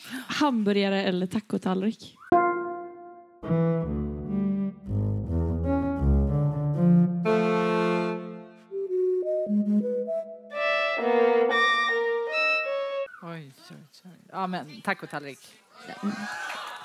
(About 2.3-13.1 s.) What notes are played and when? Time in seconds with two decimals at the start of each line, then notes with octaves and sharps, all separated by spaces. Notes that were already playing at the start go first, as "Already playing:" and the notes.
2.32 F4
3.43 E3
3.87 D2
4.28 G3
4.87 G#1
5.28 E2
5.64 C#4
5.99 C#2
6.32 D3
6.75 F3
7.26 F3 A3
8.72 G4
8.89 F#4
9.24 D#5
9.48 G#3
9.66 G#3
9.83 B4
10.07 E5
10.53 D5 E5
11.00 A#3 B3
11.52 D6 A#6
11.91 A#4
12.29 D#5 E6
12.65 C#5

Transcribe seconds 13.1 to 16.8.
Oj, oj, oj. Ja, men tacotallrik.